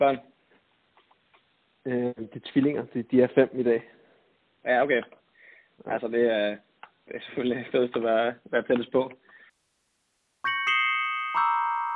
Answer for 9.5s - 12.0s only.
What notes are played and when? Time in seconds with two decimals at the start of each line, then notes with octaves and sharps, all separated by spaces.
10.44 C#6 G6 A#6 C#7 F#7
10.67 D#6 C7 C#7 E7 F#7 G7
11.35 A#5 B5 C#6 D6 E6 G6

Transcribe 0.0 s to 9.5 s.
børn? øh, de tvillinger, de, de er fem i dag. Ja, okay. Altså, det er, det er selvfølgelig fedest at være, være tættest på.